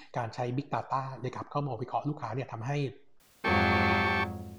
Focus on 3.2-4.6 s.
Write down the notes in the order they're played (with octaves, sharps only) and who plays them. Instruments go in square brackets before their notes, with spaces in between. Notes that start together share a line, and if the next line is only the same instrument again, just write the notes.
[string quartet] F2 G#2 F#3 [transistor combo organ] G4 A5 C#6